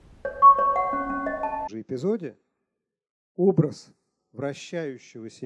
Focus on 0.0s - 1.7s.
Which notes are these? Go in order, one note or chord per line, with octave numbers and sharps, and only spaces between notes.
C#5
C#6
C#5
F#5
C#4
C#4
D#5
A5